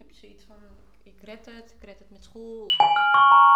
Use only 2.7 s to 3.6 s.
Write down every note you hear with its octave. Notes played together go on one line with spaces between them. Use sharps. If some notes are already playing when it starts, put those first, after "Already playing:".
Already playing: F#7
G#5
F6
C#6
A#5